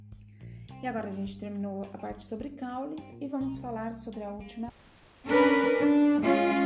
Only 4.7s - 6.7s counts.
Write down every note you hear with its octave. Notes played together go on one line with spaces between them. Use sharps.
C#4 D4 A#4 B4
D4
G#3 C#4 F4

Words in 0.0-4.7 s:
E agora a gente terminou a parte sobre caules e vamos falar sobre a última